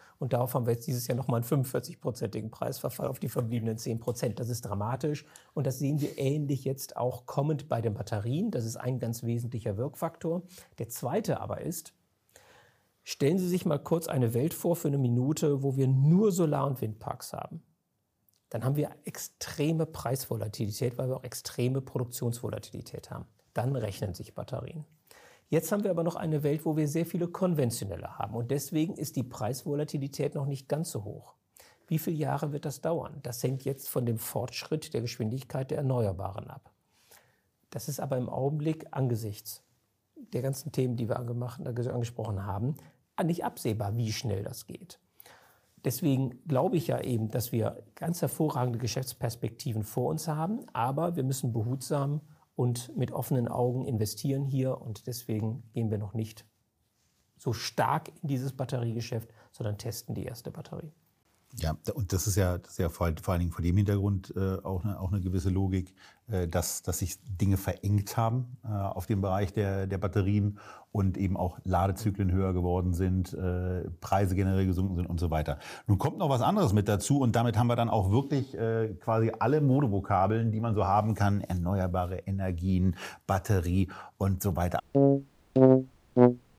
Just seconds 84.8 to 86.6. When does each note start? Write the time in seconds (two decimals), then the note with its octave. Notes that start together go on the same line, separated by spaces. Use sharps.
84.95 C#3
85.56 C3
86.17 B2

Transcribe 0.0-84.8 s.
Und darauf haben wir jetzt dieses Jahr nochmal einen 45-prozentigen Preisverfall auf die verbliebenen 10 Prozent. Das ist dramatisch. Und das sehen wir ähnlich jetzt auch kommend bei den Batterien. Das ist ein ganz wesentlicher Wirkfaktor. Der zweite aber ist, Stellen Sie sich mal kurz eine Welt vor für eine Minute, wo wir nur Solar- und Windparks haben. Dann haben wir extreme Preisvolatilität, weil wir auch extreme Produktionsvolatilität haben. Dann rechnen sich Batterien. Jetzt haben wir aber noch eine Welt, wo wir sehr viele konventionelle haben. Und deswegen ist die Preisvolatilität noch nicht ganz so hoch. Wie viele Jahre wird das dauern? Das hängt jetzt von dem Fortschritt der Geschwindigkeit der Erneuerbaren ab. Das ist aber im Augenblick angesichts der ganzen Themen, die wir angesprochen haben, nicht absehbar, wie schnell das geht. Deswegen glaube ich ja eben, dass wir ganz hervorragende Geschäftsperspektiven vor uns haben, aber wir müssen behutsam und mit offenen Augen investieren hier und deswegen gehen wir noch nicht so stark in dieses Batteriegeschäft, sondern testen die erste Batterie. Ja, und das ist ja, das ist ja vor, vor allen Dingen vor dem Hintergrund äh, auch, eine, auch eine gewisse Logik, dass, dass sich Dinge verengt haben äh, auf dem Bereich der, der Batterien und eben auch Ladezyklen höher geworden sind, äh, Preise generell gesunken sind und so weiter. Nun kommt noch was anderes mit dazu und damit haben wir dann auch wirklich äh, quasi alle Modevokabeln, die man so haben kann, erneuerbare Energien, Batterie und so weiter.